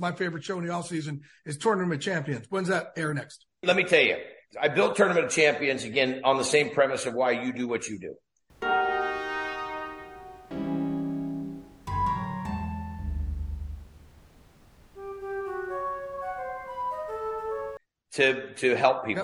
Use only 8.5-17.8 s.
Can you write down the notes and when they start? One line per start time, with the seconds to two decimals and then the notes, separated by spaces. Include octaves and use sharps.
8.62 D#4 F#4 G4 A#4 G5
10.51 E3 G3 G#3 C4 C#4 E4
11.87 G1 F#2 D3 G5 B5 C6 G#6
12.06 A2 D3 F#3 A#4 C#5 A#5
12.45 E2 G#3 A5
12.98 G1 D2
14.95 G4
15.20 G4
15.46 F#4
15.69 C#5
16.21 F#5
16.37 C5
16.67 B5
16.91 D#5
17.08 A4
17.38 A4
17.50 C#5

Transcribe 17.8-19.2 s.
to, to help people.